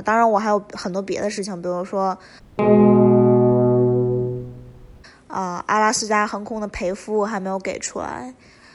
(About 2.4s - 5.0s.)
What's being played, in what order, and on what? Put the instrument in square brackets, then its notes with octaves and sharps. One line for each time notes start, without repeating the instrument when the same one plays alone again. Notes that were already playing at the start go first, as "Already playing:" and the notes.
[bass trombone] B2 [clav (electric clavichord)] G#3